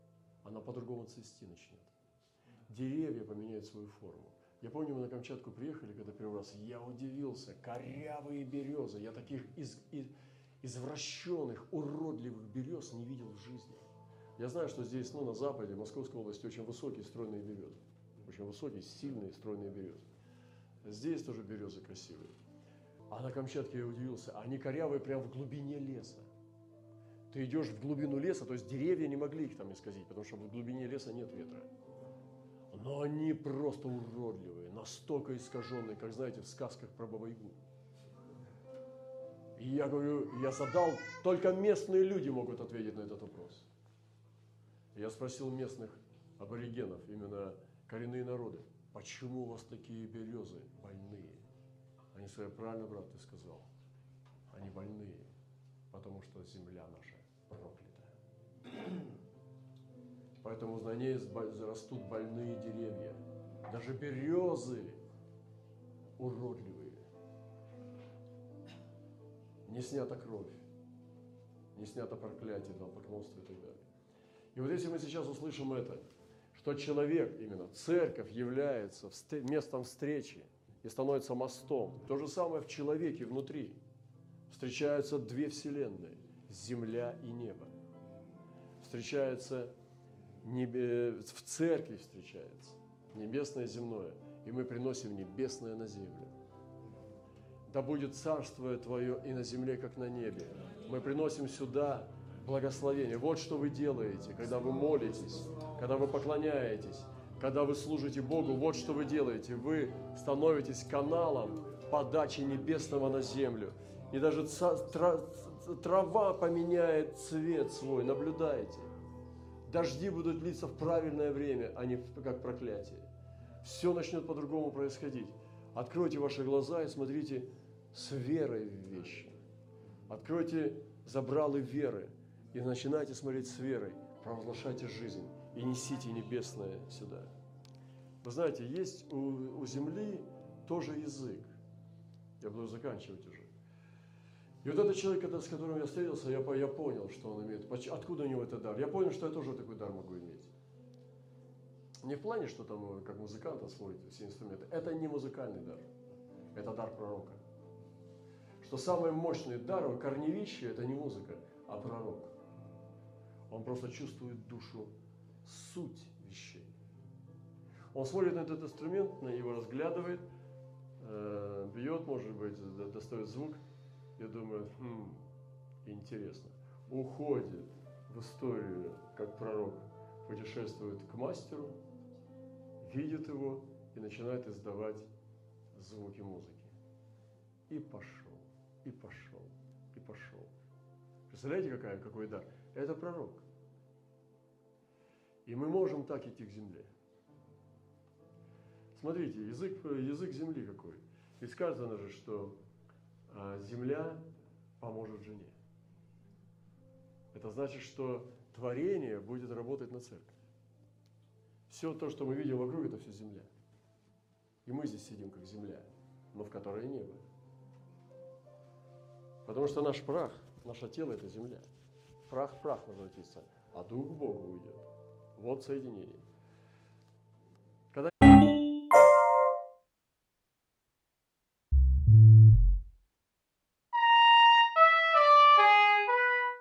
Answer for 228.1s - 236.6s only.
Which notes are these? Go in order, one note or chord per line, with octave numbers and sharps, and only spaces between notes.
D2 A2 G#3 C#4 G5 B6
D4
C5 D5 F5 A#5 C6
C2
A2
F1
A#5
E5
D5
G#4
B4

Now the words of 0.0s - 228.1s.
Она по-другому цвести начнет. Деревья поменяют свою форму. Я помню, мы на Камчатку приехали, когда первый раз, я удивился, корявые березы, я таких из, из, извращенных, уродливых берез не видел в жизни. Я знаю, что здесь, ну, на западе, в Московской области, очень высокие стройные березы. Очень высокие, сильные, стройные березы. Здесь тоже березы красивые. А на Камчатке я удивился, они корявые прямо в глубине леса. Ты идешь в глубину леса, то есть деревья не могли их там исказить, потому что в глубине леса нет ветра. Но они просто уродливые, настолько искаженные, как знаете, в сказках про Бабайгу. И я говорю, я задал, только местные люди могут ответить на этот вопрос. Я спросил местных аборигенов, именно коренные народы, почему у вас такие березы больные? Они сказали, правильно, брат, ты сказал, они больные, потому что земля наша проклята. Поэтому на ней растут больные деревья. Даже березы уродливые. Не снята кровь, не снято проклятие, поклонство и так далее. И вот если мы сейчас услышим это, что человек, именно церковь, является местом встречи и становится мостом, то же самое в человеке внутри. Встречаются две вселенные– земля и небо. Встречается в церкви встречается небесное и земное, и мы приносим небесное на землю. Да будет царство Твое и на земле, как на небе. Мы приносим сюда благословение. Вот что вы делаете, когда вы молитесь, когда вы поклоняетесь, когда вы служите Богу. Вот что вы делаете. Вы становитесь каналом подачи небесного на землю. И даже трава поменяет цвет свой. Наблюдайте. Дожди будут литься в правильное время, а не как проклятие. Все начнет по-другому происходить. Откройте ваши глаза и смотрите с верой в вещи. Откройте забралы веры и начинайте смотреть с верой. Провозглашайте жизнь и несите небесное сюда. Вы знаете, есть у, у земли тоже язык. Я буду заканчивать уже. И вот этот человек, с которым я встретился, я, я понял, что он имеет. Откуда у него этот дар? Я понял, что я тоже такой дар могу иметь. Не в плане, что там как музыкант освоить все инструменты. Это не музыкальный дар. Это дар пророка. Что самый мощный дар, корневище, это не музыка, а пророк. Он просто чувствует душу, суть вещей. Он смотрит на этот инструмент, на него разглядывает, э, бьет, может быть, достает звук– я думаю, хм, интересно, уходит в историю, как пророк путешествует к мастеру, видит его и начинает издавать звуки музыки. И пошел, и пошел, и пошел. Представляете, какая, какой дар? Это пророк. И мы можем так идти к земле. Смотрите, язык, язык земли какой. И сказано же, что а земля поможет жене. Это значит, что творение будет работать на церковь. Все то, что мы видим вокруг, это все земля. И мы здесь сидим, как земля, но в которой небо. Потому что наш прах, наше тело– это земля. Прах в прах возвратится, а дух к Богу уйдет. Вот соединение. Когда